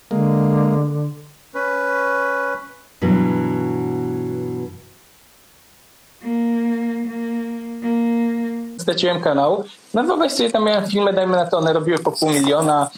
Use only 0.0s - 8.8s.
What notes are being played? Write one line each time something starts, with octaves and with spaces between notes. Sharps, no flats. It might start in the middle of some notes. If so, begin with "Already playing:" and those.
D3 G#3 A#3
C#4 B4
G2 B2 E3 F#3
A#3
A#3
A#3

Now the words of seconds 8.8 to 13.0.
straciłem kanał, no wyobraź sobie, tam miałem filmy, dajmy na to, one robiły po pół miliona.